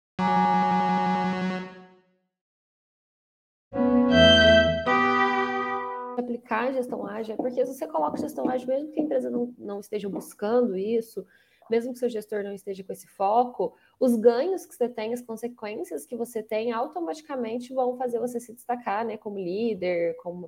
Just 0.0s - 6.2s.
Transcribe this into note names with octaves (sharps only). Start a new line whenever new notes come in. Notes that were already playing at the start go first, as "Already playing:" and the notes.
F#3 G#5 A#5 D6
B3 C#4
E2 A3 E5 G6
B3 G4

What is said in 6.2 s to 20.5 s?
aplicar a gestão ágil, é porque se você coloca gestão ágil, mesmo que a empresa não, não esteja buscando isso, mesmo que seu gestor não esteja com esse foco, os ganhos que você tem, as consequências que você tem, automaticamente vão fazer você se destacar, né, como líder, como uma